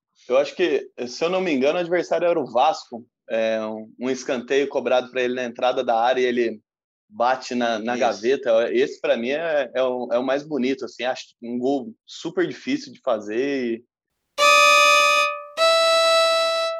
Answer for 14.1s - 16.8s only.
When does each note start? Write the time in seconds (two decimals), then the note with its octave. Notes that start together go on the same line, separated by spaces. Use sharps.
14.39 D5 D#6
15.58 E5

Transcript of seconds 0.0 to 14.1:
Eu acho que, se eu não me engano, o adversário era o Vasco. É, um, um escanteio cobrado para ele na entrada da área e ele bate na, na gaveta. Esse, para mim, é, é, o, é o mais bonito. Assim, acho um gol super difícil de fazer